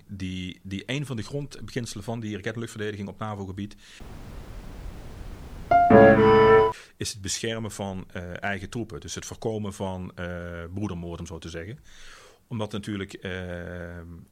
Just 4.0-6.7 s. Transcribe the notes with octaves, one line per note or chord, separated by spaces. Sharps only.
F5
C#2 A2 A4 C#5 F5
A4 B5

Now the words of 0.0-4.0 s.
Die, die een van de grondbeginselen van die raket- en op NAVO-gebied